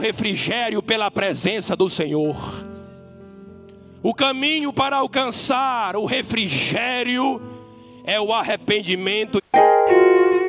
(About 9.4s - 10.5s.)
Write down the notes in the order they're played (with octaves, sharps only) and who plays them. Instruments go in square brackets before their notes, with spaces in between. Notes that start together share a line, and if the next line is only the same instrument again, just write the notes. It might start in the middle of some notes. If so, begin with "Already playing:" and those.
[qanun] G#4 A#4 C5 [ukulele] D#5 G5
[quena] F4 [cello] F#4